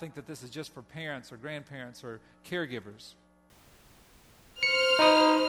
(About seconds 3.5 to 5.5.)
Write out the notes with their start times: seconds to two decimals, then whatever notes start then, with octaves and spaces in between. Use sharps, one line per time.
4.63 C5 F6 C#7
4.99 D#4 B5 D#6